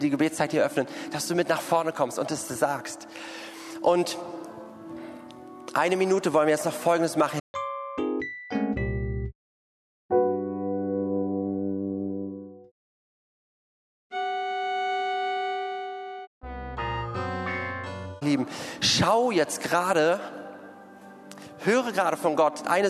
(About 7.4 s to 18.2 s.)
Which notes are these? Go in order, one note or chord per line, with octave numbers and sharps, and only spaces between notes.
C#5 C6 D6
C4 D#4 F4 G#4 A#4
B6
G#3 A3 C4 C#4 A#4 F#5
C2 A#2 G4 B6
G2 F#4 B4
G4 F#5
C2 B3
A#2 F3 G#4 A#5
F#2 F#3 B3 C4
A#2 F4 C#5
D4 B4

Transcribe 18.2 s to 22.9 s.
ihr Lieben. Schau jetzt gerade, höre gerade von Gott eine